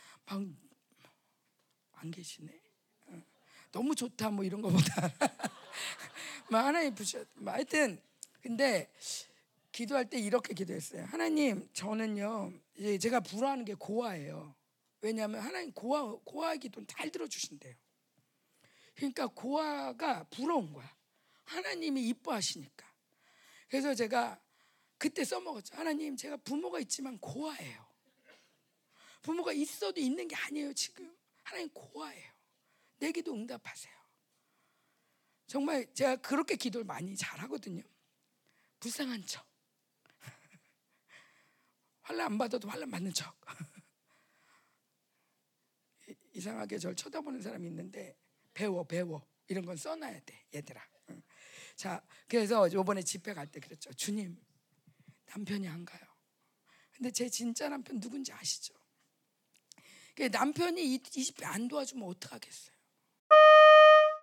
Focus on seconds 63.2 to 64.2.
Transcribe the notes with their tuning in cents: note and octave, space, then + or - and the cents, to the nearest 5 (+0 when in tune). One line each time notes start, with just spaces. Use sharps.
D#5 -20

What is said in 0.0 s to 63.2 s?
막 안 계시네. 어. 너무 좋다 뭐 이런 거보다 막 하나님 부셔. 하여튼 근데 기도할 때 이렇게 기도했어요. 하나님, 저는요, 제가 불화하는 게 고아예요. 왜냐하면 하나님 고아, 고아 기도는 잘 들어주신대요. 그러니까 고아가 부러운 거야. 하나님이 이뻐하시니까. 그래서 제가 그때 써먹었죠. 하나님, 제가 부모가 있지만 고아예요. 부모가 있어도 있는 게 아니에요, 지금. 하나님 고아예요. 내 기도 응답하세요. 정말 제가 그렇게 기도를 많이 잘하거든요. 불쌍한 척. 환란 안 받아도 환란 받는 척. 이상하게 저를 쳐다보는 사람이 있는데 배워 배워 이런 건 써놔야 돼 얘들아. 자 그래서 이번에 집회 갈 때 그랬죠. 주님 남편이 안 가요. 근데 제 진짜 남편 누군지 아시죠? 남편이 이, 이 집회 안 도와주면 어떡하겠어요?